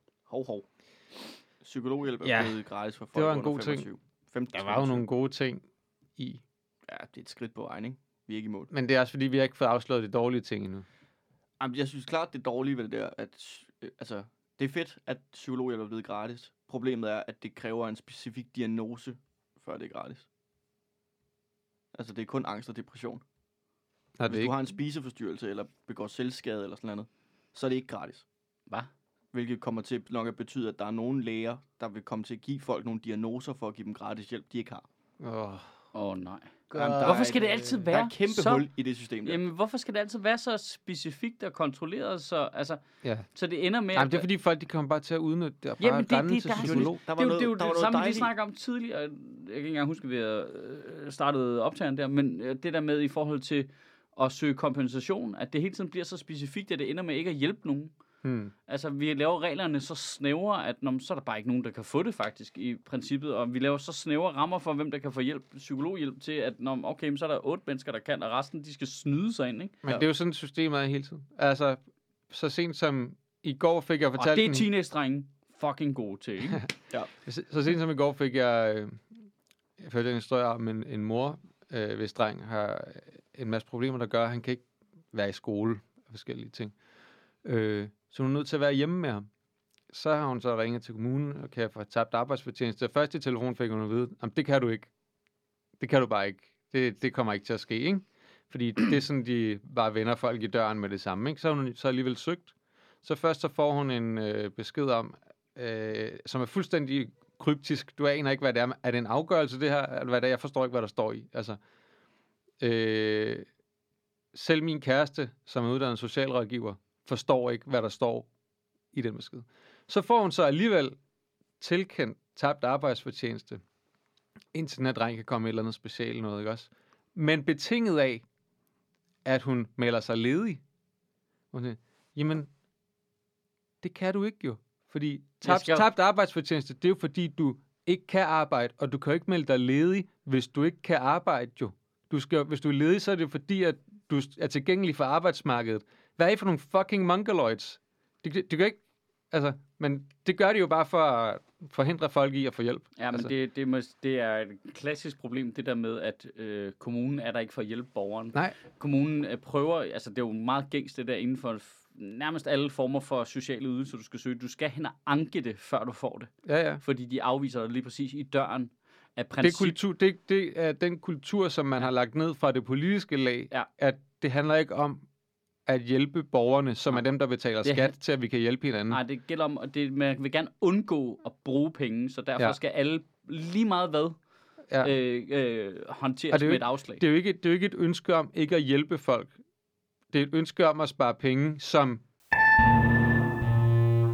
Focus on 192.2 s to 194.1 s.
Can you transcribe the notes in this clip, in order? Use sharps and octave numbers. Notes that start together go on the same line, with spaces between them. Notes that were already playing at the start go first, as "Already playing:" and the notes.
A5
D2 A#2 A#3
A#2